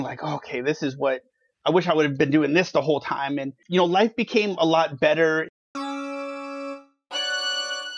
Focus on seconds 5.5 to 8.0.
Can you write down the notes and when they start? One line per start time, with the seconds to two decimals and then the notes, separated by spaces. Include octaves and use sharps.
5.75 C#4 D6 E6
7.13 C#5 D5 F#5 F#6